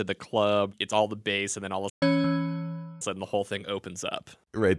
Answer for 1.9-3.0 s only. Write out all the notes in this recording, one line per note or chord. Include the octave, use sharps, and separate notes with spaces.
E3 C#4 C#5
E3